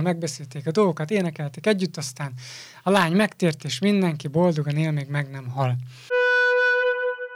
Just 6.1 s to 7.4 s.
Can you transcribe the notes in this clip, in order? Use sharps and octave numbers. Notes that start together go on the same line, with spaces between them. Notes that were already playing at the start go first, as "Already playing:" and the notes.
Already playing: B4